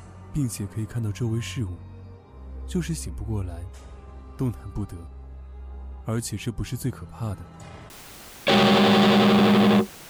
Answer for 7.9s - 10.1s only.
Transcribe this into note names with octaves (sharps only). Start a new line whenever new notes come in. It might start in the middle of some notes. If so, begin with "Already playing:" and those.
G3 G#3 F#4 G4 A#4 C#5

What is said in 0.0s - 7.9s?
并且可以看到周围事物，就是醒不过来，动弹不得。而且这不是最可怕的，